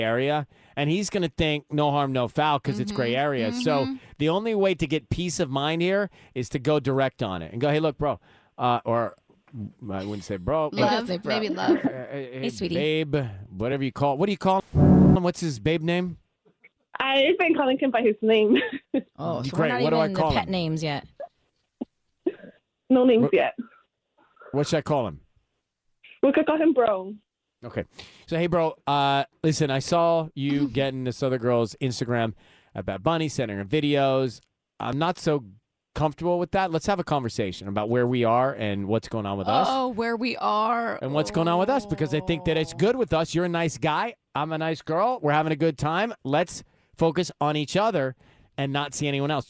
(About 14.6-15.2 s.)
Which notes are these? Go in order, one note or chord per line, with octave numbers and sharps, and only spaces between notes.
G1 F2 D3 F#3